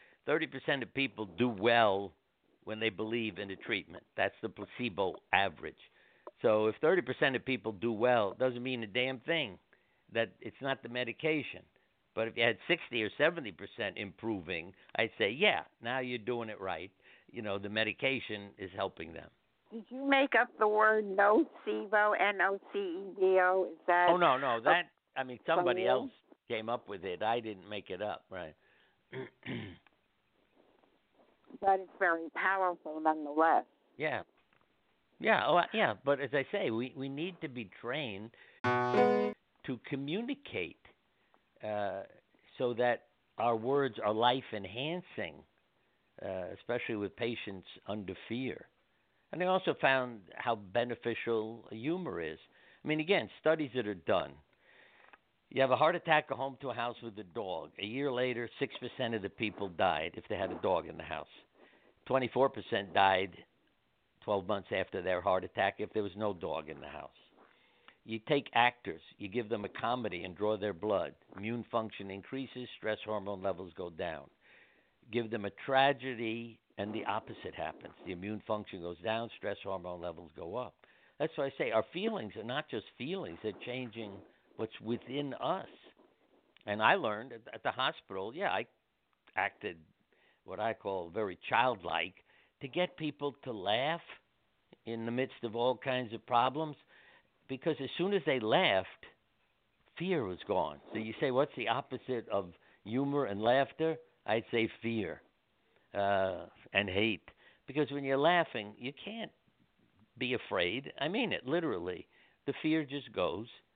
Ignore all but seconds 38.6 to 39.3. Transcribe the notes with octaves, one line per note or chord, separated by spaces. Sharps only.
B2
G#3 B3